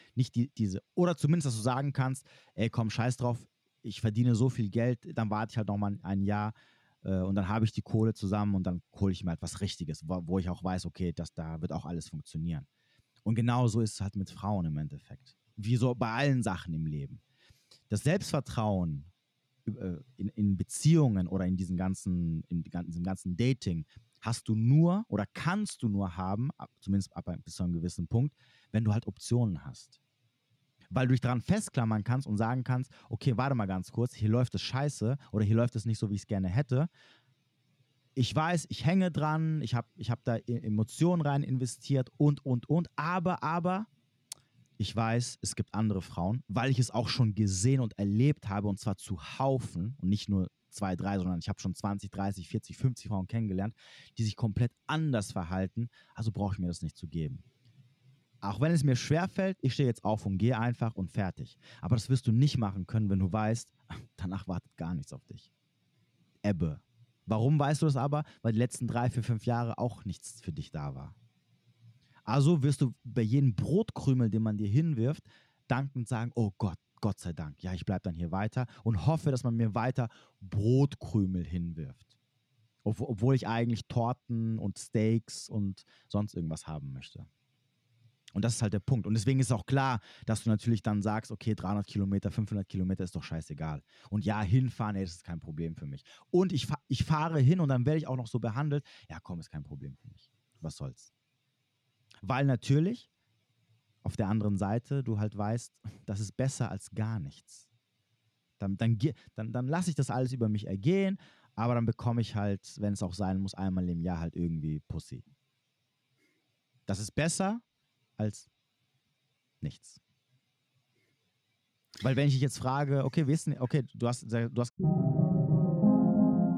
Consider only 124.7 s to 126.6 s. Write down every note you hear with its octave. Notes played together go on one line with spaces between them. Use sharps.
D#3 F#3
C3
D#3 F#3
C3
D#3 F#3
F3
G#3 C4
F3
G#3 C4
F3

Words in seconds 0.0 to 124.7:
nicht die, diese, oder zumindest, dass du sagen kannst, ey, komm, scheiß drauf, ich verdiene so viel Geld, dann warte ich halt nochmal ein Jahr, und dann habe ich die Kohle zusammen und dann hole ich mir halt was Richtiges, wo, ich auch weiß, okay, das, da wird auch alles funktionieren. Und genau so ist es halt mit Frauen im Endeffekt. Wie so bei allen Sachen im Leben. Das Selbstvertrauen äh, in, in Beziehungen oder in diesem ganzen, in diesem ganzen Dating hast du nur oder kannst du nur haben, zumindest ab bis zu einem gewissen Punkt, wenn du halt Optionen hast weil du dich daran festklammern kannst und sagen kannst, okay, warte mal ganz kurz, hier läuft es scheiße oder hier läuft es nicht so, wie ich es gerne hätte. Ich weiß, ich hänge dran, ich habe ich hab da e-, Emotionen rein investiert und, und, und, aber, aber, ich weiß, es gibt andere Frauen, weil ich es auch schon gesehen und erlebt habe und zwar zu Haufen und nicht nur zwei, drei, sondern ich habe schon 20, 30, 40, 50 Frauen kennengelernt, die sich komplett anders verhalten. Also brauche ich mir das nicht zu geben. Auch wenn es mir schwerfällt, ich stehe jetzt auf und gehe einfach und fertig. Aber das wirst du nicht machen können, wenn du weißt, danach wartet gar nichts auf dich. Ebbe. Warum weißt du das aber? Weil die letzten drei, vier, fünf Jahre auch nichts für dich da war. Also wirst du bei jedem Brotkrümel, den man dir hinwirft, dankend sagen, oh Gott, Gott sei Dank, ja, ich bleibe dann hier weiter und hoffe, dass man mir weiter Brotkrümel hinwirft. Obwohl ich eigentlich Torten und Steaks und sonst irgendwas haben möchte. Und das ist halt der Punkt. Und deswegen ist auch klar, dass du natürlich dann sagst, okay, 300 Kilometer, 500 Kilometer ist doch scheißegal. Und ja, hinfahren, ey, das ist kein Problem für mich. Und ich, ich fahre hin und dann werde ich auch noch so behandelt. Ja, komm, ist kein Problem für mich. Was soll's. Weil natürlich auf der anderen Seite du halt weißt, das ist besser als gar nichts. Dann, dann, dann, dann lasse ich das alles über mich ergehen, aber dann bekomme ich halt, wenn es auch sein muss, einmal im Jahr halt irgendwie Pussy. Das ist besser, als nichts. Weil wenn ich dich jetzt frage, okay, wie ist denn, okay, du hast, du hast